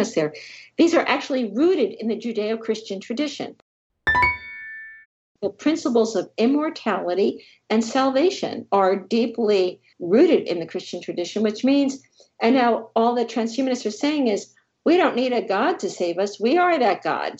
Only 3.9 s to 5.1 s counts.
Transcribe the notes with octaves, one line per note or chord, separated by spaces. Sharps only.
A6
B5
C#7